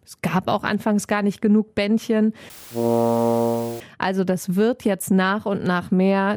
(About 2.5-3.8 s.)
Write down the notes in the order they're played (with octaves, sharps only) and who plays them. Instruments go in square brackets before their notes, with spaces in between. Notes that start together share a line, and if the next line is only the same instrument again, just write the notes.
[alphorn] A#2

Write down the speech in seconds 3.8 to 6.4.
Also das wird jetzt nach und nach mehr.